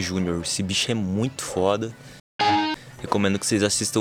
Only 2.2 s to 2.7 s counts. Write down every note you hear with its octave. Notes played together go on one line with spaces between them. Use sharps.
D#4 G#4 G#5